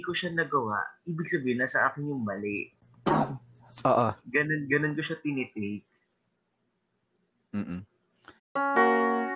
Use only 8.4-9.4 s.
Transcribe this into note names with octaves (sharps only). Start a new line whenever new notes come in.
C#4
A#3 F#4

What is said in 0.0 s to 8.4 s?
ko siya nagawa ibig sabihin na sa akin yung mali Oo. ganun ganun ko siya tinitake Mm-mm.